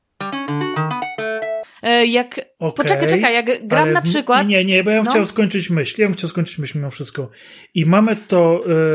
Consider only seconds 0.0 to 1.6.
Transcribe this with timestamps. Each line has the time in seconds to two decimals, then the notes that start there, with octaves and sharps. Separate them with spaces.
0.20 G3
0.32 C#4
0.48 D3
0.61 F#4
0.76 D#3
0.91 B3
1.02 F#5
1.18 A3
1.42 E5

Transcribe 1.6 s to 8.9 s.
E, jak, okay, poczekaj, czekaj, jak gram na przykład... Nie, nie, bo ja bym no. chciał skończyć myśl, ja bym chciał skończyć myśl mimo wszystko. I mamy to